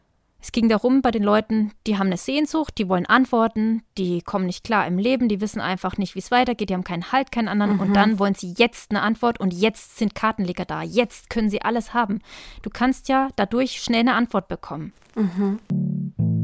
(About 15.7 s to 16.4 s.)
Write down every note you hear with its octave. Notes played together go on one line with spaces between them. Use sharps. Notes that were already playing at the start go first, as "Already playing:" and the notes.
Already playing: D3 F#3 A3
A2 E3 A3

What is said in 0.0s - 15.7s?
es ging darum bei den Leuten, die haben eine Sehnsucht, die wollen Antworten, die kommen nicht klar im Leben, die wissen einfach nicht, wie es weitergeht, die haben keinen Halt, keinen anderen mhm. und dann wollen sie jetzt eine Antwort und jetzt sind Kartenleger da, jetzt können sie alles haben. Du kannst ja dadurch schnell eine Antwort bekommen, mhm.